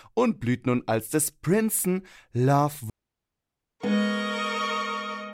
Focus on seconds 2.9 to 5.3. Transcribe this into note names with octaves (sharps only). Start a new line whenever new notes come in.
G#3 B3 A#4 D#5 C#6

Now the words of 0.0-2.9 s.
und blüht nun als des Prinzen Love